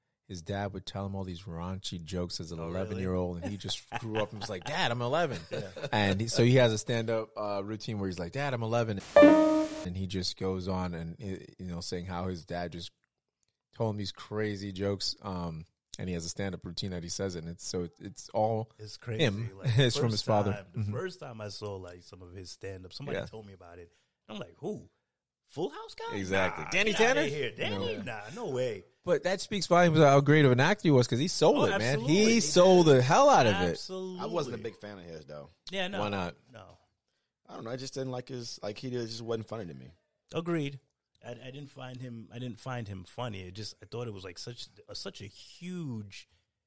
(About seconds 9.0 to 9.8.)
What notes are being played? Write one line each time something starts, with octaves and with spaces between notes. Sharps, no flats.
D5
D4
D#4